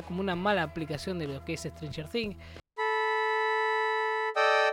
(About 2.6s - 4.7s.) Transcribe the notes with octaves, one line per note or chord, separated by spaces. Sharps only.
A4 B5
A4 D5 D#5 G5 D#6 E6